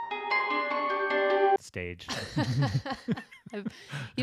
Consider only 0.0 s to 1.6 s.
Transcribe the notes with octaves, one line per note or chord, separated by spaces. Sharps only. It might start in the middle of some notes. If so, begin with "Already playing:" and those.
Already playing: A#5
G#4
G#4 C6
D4
D4 C#6
G4
D4 C6
G4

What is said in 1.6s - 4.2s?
the stage. You